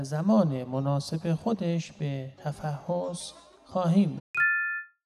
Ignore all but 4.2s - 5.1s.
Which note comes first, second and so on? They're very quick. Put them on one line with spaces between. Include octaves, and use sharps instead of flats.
D#7 F6 A6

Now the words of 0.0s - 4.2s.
زمان مناسب خودش به تفحص خواهیم